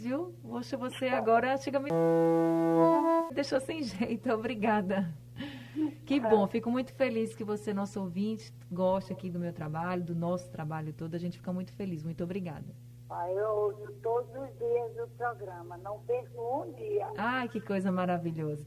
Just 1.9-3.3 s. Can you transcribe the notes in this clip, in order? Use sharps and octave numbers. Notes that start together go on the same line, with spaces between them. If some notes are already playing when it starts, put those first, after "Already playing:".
Already playing: E3
E4
D4
E4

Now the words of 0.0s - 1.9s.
viu? Poxa, você agora chega me